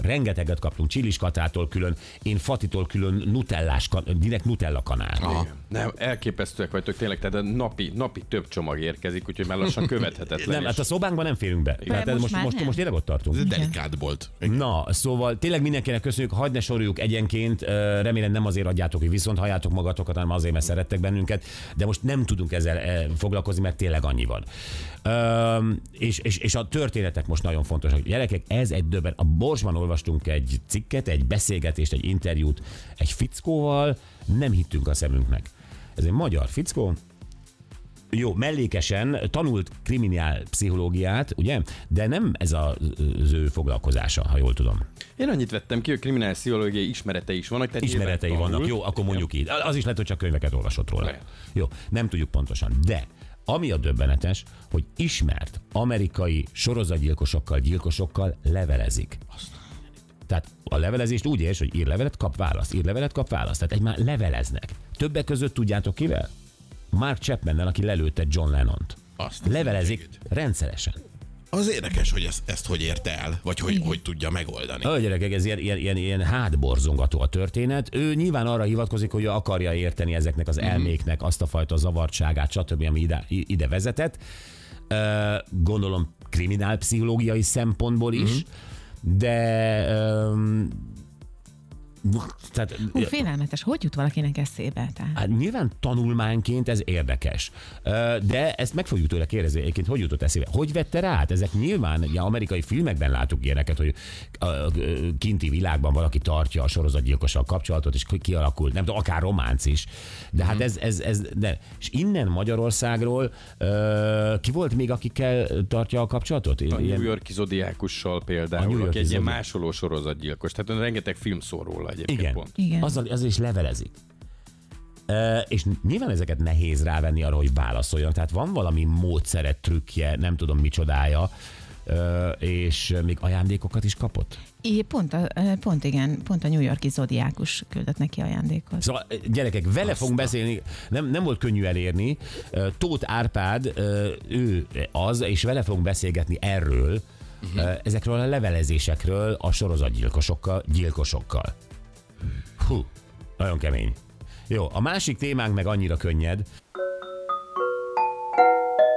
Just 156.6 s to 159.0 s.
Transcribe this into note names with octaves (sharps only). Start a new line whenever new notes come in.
F#4 C#5 E6
E6
D#6
F#4 B4 C#6
A5
G#5
E4 B4 F#5
D#5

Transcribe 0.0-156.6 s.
Rengeteget kaptunk Csillis Katától külön, én Fatitól külön nutellás, direkt nutella kanál. Aha. Nem, elképesztőek vagytok tényleg, tehát a napi, napi több csomag érkezik, úgyhogy már lassan követhetetlen. Nem, és- hát a szobánkban nem férünk be. Tehát ez most most, már most, nem. most tényleg ott tartunk. Ez delikát volt. Na, szóval tényleg mindenkinek köszönjük, hagyd ne soroljuk egyenként, remélem nem azért adjátok, hogy viszont halljátok magatokat, hanem azért, mert szerettek bennünket, de most nem tudunk ezzel foglalkozni, mert tényleg annyi van. Ö, és, és, és a történetek most nagyon fontosak. Gyerekek, ez egy döbben. A Borsban olvastunk egy cikket, egy beszélgetést, egy interjút egy fickóval, nem hittünk a szemünknek. Ez egy magyar fickó, jó, mellékesen tanult kriminál pszichológiát, ugye? De nem ez a- az ő foglalkozása, ha jól tudom. Én annyit vettem ki, hogy kriminális pszichológiai ismeretei is vannak. Tehát Ismeretei vannak, tanul. jó, akkor mondjuk így. Az is lehet, hogy csak könyveket olvasott róla. Lehet. Jó, nem tudjuk pontosan. De ami a döbbenetes, hogy ismert amerikai sorozatgyilkosokkal, gyilkosokkal levelezik. Tehát a levelezést úgy érts, hogy ír levelet, kap választ, ír levelet, kap választ. Tehát egy már leveleznek. Többek között tudjátok kivel? Mark Chapman, aki lelőtte John Lennont. Azt Levelezik rendszeresen. Az érdekes, hogy ezt, ezt hogy érte el, vagy hogy, hogy tudja megoldani. A gyerekek, ez ilyen, ilyen, ilyen, ilyen hátborzongató a történet. Ő nyilván arra hivatkozik, hogy ő akarja érteni ezeknek az elméknek azt a fajta zavartságát, stb., ami ide, ide vezetett. Gondolom kriminálpszichológiai szempontból is, de öm, Tehát, Hú, félelmetes. Hogy jut valakinek eszébe? Tehát? Hát nyilván tanulmányként ez érdekes. De ezt meg fogjuk tőle kérdezni, egyébként hogy jutott eszébe? Hogy vette rá? Hát ezek nyilván, ugye amerikai filmekben látunk ilyeneket, hogy a kinti világban valaki tartja a sorozatgyilkossal kapcsolatot, és kialakult, nem tudom, akár románc is. De hát ez, ez, ez de, és innen Magyarországról ki volt még, akikkel tartja a kapcsolatot? A Ilyen- New Yorki zodiákussal A New például, Yorki aki egy ilyen másoló sorozatgyilkos. Tehát rengeteg film szól róla egyébként Igen. pont. Igen. Azzal, azzal is levelezik. E, és nyilván ezeket nehéz rávenni arra, hogy válaszoljon. Tehát van valami módszere, trükkje, nem tudom micsodája, e, és még ajándékokat is kapott. É, pont, a, pont igen, pont a New Yorki zodiákus küldött neki ajándékot. Szóval gyerekek, vele fogunk beszélni, nem, nem volt könnyű elérni. Tóth Árpád, ő az, és vele fogunk beszélgetni erről, uh-huh. ezekről a levelezésekről a sorozatgyilkosokkal, gyilkosokkal. Hú, nagyon kemény. Jó, a másik témánk meg annyira könnyed,